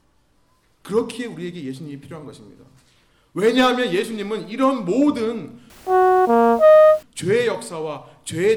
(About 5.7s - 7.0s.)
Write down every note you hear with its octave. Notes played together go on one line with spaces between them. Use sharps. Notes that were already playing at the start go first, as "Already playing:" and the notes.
F#4
A#3
D#5